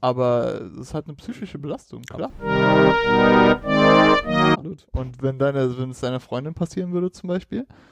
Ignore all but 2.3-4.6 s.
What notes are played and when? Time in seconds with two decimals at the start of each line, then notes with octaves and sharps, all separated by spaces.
2.40 C3 D#3 G3 A#4
3.01 B2 G3 B3 D#4
3.63 D#3 G#3 C4 D5
4.25 D#3 F#3 A#3 D#5